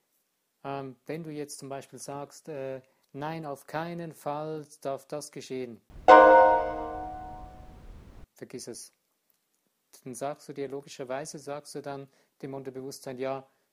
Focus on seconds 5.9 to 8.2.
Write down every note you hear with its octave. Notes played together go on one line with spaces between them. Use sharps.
A#3 D#4 C5 F#5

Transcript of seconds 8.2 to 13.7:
vergiss es. Dann sagst du dir logischerweise, sagst du dann dem Unterbewusstsein, ja,